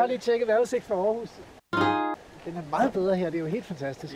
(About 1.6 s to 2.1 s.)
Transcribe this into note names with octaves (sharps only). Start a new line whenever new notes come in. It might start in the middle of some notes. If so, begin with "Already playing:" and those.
D#4 F4 G#4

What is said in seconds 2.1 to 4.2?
Den er meget bedre her, det er jo helt fantastisk.